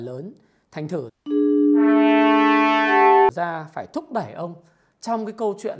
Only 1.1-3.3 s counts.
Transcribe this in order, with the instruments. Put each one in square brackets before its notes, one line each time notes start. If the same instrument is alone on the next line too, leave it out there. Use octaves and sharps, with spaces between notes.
[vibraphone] D4 G#4
[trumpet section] A3
[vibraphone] G4 F#5 A5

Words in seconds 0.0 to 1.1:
lớn, thành thử